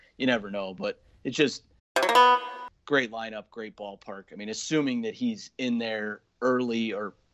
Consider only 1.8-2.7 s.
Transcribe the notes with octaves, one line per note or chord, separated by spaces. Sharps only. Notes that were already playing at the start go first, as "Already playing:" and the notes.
C3
F#3
A#3
B3